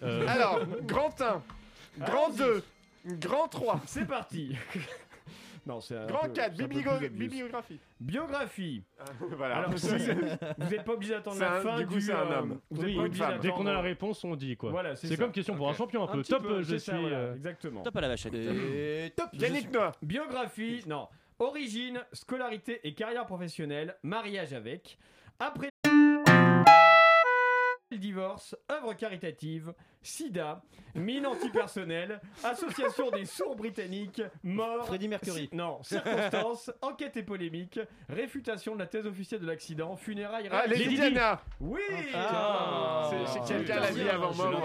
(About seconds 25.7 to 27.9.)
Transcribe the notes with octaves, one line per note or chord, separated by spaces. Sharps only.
D4
B2 F3 C4
E5 G#5
B4